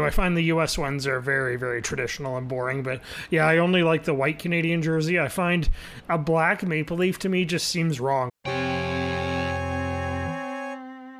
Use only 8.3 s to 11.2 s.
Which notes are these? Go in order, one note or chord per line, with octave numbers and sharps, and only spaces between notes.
F2 C3 C4 G4 C#5 G5 G#5